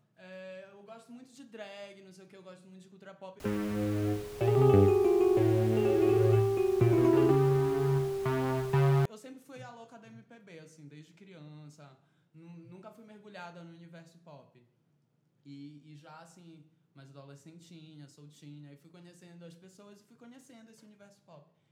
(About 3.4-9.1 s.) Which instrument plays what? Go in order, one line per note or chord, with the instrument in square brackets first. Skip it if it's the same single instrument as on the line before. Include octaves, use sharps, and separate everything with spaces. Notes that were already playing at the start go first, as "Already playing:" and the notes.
[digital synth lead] G#2 [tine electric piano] G#4
[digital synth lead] A#2 [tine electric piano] G4
[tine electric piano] G#4
[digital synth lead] C3 [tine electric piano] G4
[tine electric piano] G#4
[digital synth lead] G2 [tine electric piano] G4
[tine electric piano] F#4
F4
F#4
[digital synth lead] A2
[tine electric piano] G#4
G4
F#4
G4
G4
F#4
[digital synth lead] A#2 [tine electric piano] F4
[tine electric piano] E4
[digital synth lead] B2
[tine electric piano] E4
[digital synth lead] C3 [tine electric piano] G#4
[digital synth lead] C#3 [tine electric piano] G4
[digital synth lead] C3
[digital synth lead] C#3 [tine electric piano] G4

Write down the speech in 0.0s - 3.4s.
é, eu gosto muito de drag, não sei o que, eu gosto muito de cultura pop.